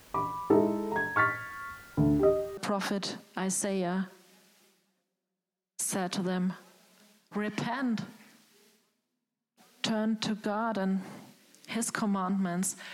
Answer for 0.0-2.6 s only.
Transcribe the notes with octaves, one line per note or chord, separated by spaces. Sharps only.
B5 D6
G#3 D#4 E4 A4
A#5 G#6
C#6 F6 A6 B6
D2
G4 D#5